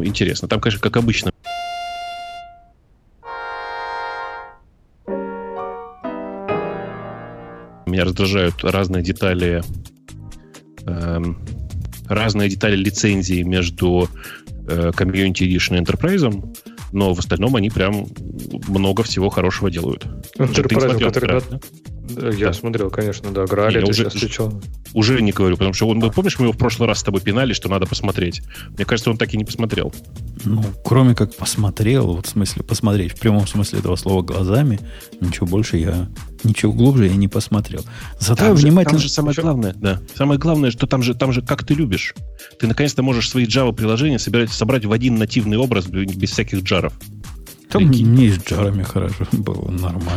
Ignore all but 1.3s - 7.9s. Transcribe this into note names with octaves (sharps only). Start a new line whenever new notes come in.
F5
D#4 F4 F#4 G#4 A#4 C5
G3 C#4 A#4
F#5 C#6 D6
G3 B3 D#4 E5
A#1 A#2 E3 G#4 D#5 D#7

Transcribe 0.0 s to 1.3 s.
интересно. Там, конечно, как обычно,